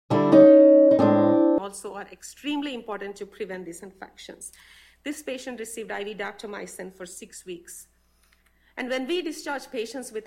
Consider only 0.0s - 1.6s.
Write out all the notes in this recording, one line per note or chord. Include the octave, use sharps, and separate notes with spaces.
D3 G3 D4 E4
C#4 D#4
D#4
A2 F3 G#3 C4 D4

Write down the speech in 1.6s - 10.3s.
also are extremely important to prevent these infections. This patient received IV daptomycin for six weeks. And when we discharge patients with